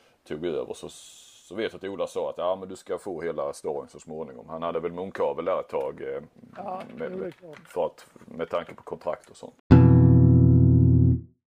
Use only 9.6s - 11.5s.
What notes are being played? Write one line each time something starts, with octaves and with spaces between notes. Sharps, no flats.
F2 B2 E3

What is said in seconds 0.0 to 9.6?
tog över. Så, så vet jag att Ola sa att ja, men du ska få hela storyn så småningom. Han hade väl munkavel där ett tag. Ja, med, för att, med tanke på kontrakt och sånt.